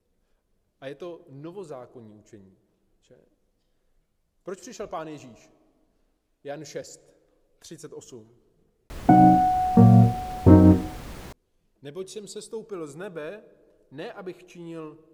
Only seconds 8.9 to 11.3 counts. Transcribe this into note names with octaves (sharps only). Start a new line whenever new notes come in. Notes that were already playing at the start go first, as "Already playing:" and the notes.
C3 F#3 C4 D#4 F#5
A#2 F#3 A#3
F#2 F#3 C4 D#4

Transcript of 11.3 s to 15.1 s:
Neboť jsem se stoupil z nebe, ne abych činil